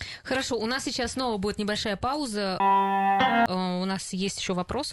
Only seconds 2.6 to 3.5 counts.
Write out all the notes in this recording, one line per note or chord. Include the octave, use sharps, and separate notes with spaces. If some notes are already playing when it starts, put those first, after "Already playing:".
Already playing: G3
C4
A#3